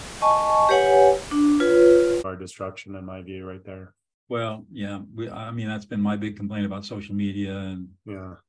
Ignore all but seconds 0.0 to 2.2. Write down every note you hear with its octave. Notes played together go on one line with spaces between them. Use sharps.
D#5 G#5 A5 C#6
G4 B4 C#5 F#5 G#5
D4
F4 B4 C#5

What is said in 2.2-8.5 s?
our destruction in my view right there well yeah we, i mean that's been my big complaint about social media and yeah